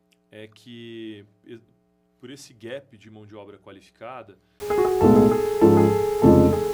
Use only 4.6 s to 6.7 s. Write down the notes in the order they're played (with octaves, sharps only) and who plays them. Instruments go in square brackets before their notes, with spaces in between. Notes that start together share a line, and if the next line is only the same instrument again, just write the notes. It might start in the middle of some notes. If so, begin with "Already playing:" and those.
Already playing: [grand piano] G#4
G#4
F#4
G#4
[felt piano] B1 A2 G#3 B3 [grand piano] A4
[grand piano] G#4
G#4
[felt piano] G#2 F3 G#3 C#4 [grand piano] A4
[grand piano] G#4
[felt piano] F1 F2 C#3 F3 G#3 [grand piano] A4
[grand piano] G#4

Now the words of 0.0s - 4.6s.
é que, por esse gap de mão de obra qualificada,